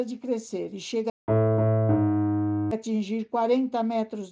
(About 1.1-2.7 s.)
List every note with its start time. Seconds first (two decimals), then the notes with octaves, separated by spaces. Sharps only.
1.28 A2
1.58 A2
1.89 G#2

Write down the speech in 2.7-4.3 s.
a atingir 40 metros